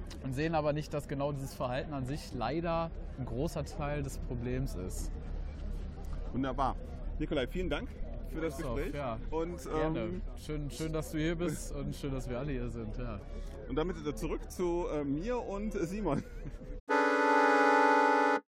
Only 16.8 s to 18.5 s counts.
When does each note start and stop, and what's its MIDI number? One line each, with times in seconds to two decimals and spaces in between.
16.89 18.36 61
16.89 18.36 62
16.89 18.36 68
16.89 18.36 69
16.89 18.36 71